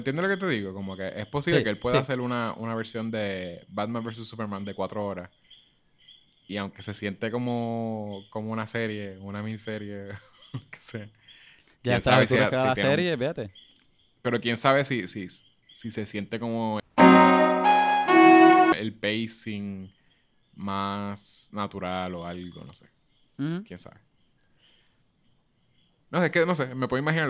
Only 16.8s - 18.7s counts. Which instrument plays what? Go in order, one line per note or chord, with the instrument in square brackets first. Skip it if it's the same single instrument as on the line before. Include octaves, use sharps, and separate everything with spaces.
[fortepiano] F#3 C4 [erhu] D#4
[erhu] G#5
[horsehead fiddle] E4 F#5 [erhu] F#4